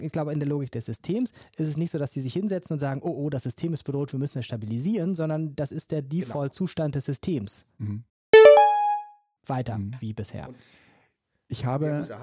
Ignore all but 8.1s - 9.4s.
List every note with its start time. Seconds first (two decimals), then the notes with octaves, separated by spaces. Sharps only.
8.33 A4
8.45 D5
8.57 G#5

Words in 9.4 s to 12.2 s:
Weiter, mhm. wie bisher. Und ich habe,